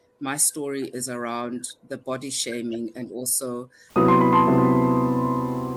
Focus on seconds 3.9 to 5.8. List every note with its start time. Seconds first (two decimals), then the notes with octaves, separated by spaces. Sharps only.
3.96 C3 F#3 B3 E4 D#6
4.08 C6
4.21 B5
4.32 A5 C6
4.47 C3 F#3 B3 E4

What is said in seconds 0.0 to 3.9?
my story is around the body shaming and also